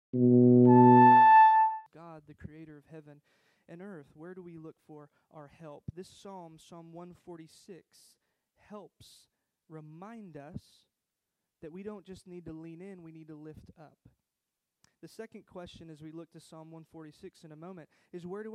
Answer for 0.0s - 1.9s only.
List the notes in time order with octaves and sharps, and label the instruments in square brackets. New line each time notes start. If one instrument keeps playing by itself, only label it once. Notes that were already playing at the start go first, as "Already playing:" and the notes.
[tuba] B2
[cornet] A5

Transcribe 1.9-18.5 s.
God, the creator of heaven and earth. Where do we look for our help? This psalm, Psalm 146, helps remind us that we don't just need to lean in, we need to lift up. The second question as we look to Psalm 146 in a moment is where do